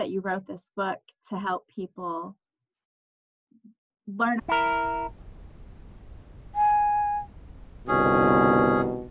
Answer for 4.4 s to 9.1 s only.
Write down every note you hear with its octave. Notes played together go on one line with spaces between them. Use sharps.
E4 A#4
G#5
G1 C2 B2 D#3 C#4 G#4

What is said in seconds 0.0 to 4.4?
that you wrote this book to help people learn